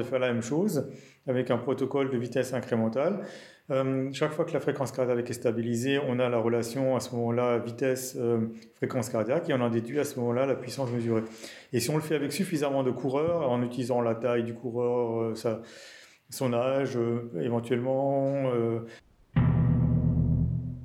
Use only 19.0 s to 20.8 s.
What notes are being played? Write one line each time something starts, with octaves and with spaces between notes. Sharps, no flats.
D#1 B2 E3 A#3